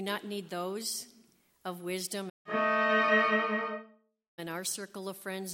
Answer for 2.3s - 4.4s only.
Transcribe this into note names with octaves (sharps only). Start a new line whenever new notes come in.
A3 D#5